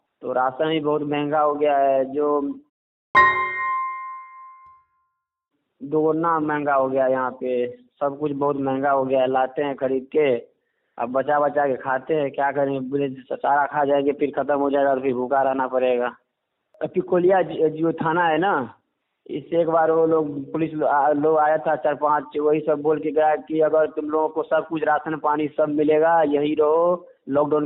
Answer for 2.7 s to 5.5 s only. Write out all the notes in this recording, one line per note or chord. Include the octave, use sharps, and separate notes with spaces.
C6 A#6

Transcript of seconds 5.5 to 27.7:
दोगुना महँगा हो गया यहाँ पे, सब कुछ बहुत महँगा हो गया है, लाते हैं खरीद के। अब बचा बचा के खाते हैं, क्या करें? बुरे सारा खा जाएँगे, फिर खत्म हो जाएगा और फिर भूखा रहना पड़ेगा। पिकोलिया जो थाना है ना? इससे एक बार वो लोग, पुलिस लोग आया था, चार पाँच, वही सब बोल के गया कि अगर तुम लोगों को सब कुछ राशन पानी सब मिलेगा, यही रहो। लॉकडाउन